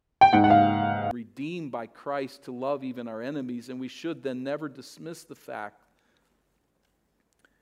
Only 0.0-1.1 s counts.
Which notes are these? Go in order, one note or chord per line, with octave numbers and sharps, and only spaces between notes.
G5
G#2 F#5
F#5
F5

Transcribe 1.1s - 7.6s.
redeemed by Christ to love even our enemies, and we should then never dismiss the fact